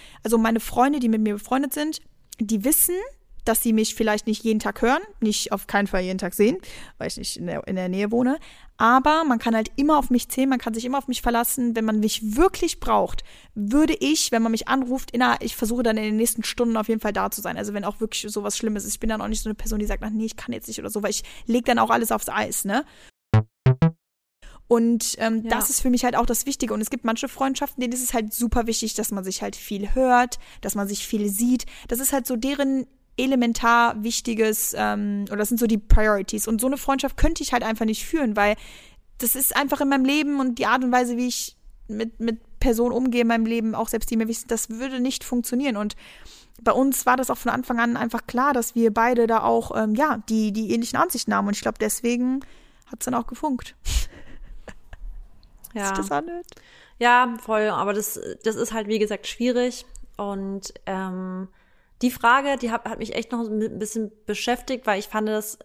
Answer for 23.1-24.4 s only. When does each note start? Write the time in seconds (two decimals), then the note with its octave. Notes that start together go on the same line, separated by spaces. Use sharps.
23.34 A2
23.66 C3
23.82 E3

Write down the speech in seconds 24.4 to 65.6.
Und ähm, ja. das ist für mich halt auch das Wichtige. Und es gibt manche Freundschaften, denen ist es halt super wichtig, dass man sich halt viel hört, dass man sich viel sieht. Das ist halt so deren elementar wichtiges, ähm, oder das sind so die Priorities. Und so eine Freundschaft könnte ich halt einfach nicht führen, weil das ist einfach in meinem Leben und die Art und Weise, wie ich mit, mit Personen umgehe in meinem Leben, auch selbst die mir wissen, das würde nicht funktionieren. Und bei uns war das auch von Anfang an einfach klar, dass wir beide da auch, ähm, ja, die, die ähnlichen Ansichten haben. Und ich glaube, deswegen hat es dann auch gefunkt. Ja. das anhört. Ja, voll. Aber das, das ist halt, wie gesagt, schwierig. Und ähm, die Frage, die hat, hat mich echt noch ein bisschen beschäftigt, weil ich fand das,